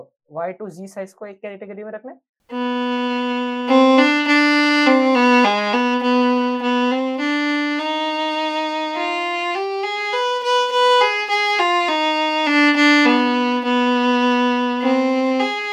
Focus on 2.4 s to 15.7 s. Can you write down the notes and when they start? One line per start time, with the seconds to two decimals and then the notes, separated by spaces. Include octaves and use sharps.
2.51 B3
3.68 C4
3.98 D4
4.27 D4
4.86 C4
5.15 B3
5.44 G#3
5.73 B3
6.02 B3
6.62 B3
6.91 C4
7.20 D4
7.79 D#4
8.96 F4
9.54 G4
9.83 G#4
10.13 B4
10.43 B4
10.72 B4
11.01 G#4
11.30 G#4
11.59 F4
11.88 D#4
12.46 D4
12.76 D4
13.06 B3
13.64 B3
14.81 C4
15.40 G#4